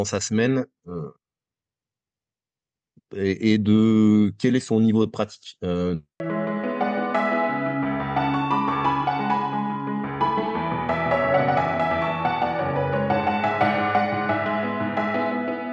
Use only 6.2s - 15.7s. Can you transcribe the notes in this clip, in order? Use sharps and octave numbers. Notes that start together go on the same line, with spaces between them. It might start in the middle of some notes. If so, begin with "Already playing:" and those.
Already playing: E3 C#5 E5
G#3
G#3
B3
G#3 D5 F#5
B3
G#3 E5 G#5
B3
C#3
C#3
C#2
C#2
C#3 F#5 A5
C#3 A5 C#6
G#3 B5 D6
C#2 A5 C#6
C#3 G#5 B5
C#3
F#5 A5
G#3
G#5 B5
C#3
G#3
C#3
G#3
C#2
A3 G#5 B5
A3
E2
B2
E2 E5 G#5
B2
C#5 E5
F#1
D5 F#5
B2
F#5
E2 E5 G#5
E2
E5 G#5
E2
A5 C#6
E2
B2 F#5 A5
E2 D5 F#5
F#1 C#5
F#1 B4
G#3 C#5
G#2 F#5 A5
G#3 F#5 A5
G#2 E5 G#5
G#2 D5 F#5
G#3
G#3 D5 F#5
G#2
G#2 E5 G#5
G#3
B3
G#2
G#3 E5 G#5
B3
B3
B3